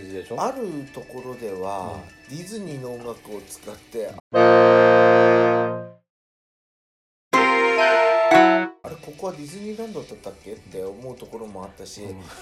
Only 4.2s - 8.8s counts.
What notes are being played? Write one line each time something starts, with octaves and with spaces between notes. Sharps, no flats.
A#2 F3 C5 D#5
C4 F4 G4 A#4 C5
E5 A5 F#6 G6 D#7
F#3 E4 F#4 F#5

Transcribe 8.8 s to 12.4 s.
あれここはディズニーランドだったっけって思うところもあったし、うん。